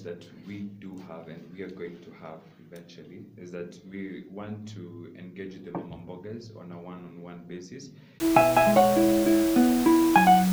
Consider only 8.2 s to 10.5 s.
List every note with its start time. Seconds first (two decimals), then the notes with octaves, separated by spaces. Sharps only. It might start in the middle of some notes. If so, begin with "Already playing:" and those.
Already playing: E4
8.36 B2 E5 G#5
8.57 E5 G#5
8.67 G#3
8.76 C#5 F#5
8.96 E4
9.26 E4
9.56 B3
9.86 E4
10.16 F#3 G#5
10.27 F#5